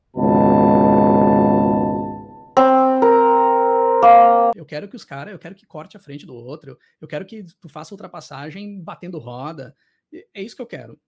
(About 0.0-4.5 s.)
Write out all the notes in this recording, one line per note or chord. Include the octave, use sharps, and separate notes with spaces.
G#1 C#2 B2 A5
C4
A#4
A#3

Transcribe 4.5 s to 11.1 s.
Eu quero que os caras, eu quero que corte a frente do outro. Eu quero que tu faça ultrapassagem batendo roda. É isso que eu quero.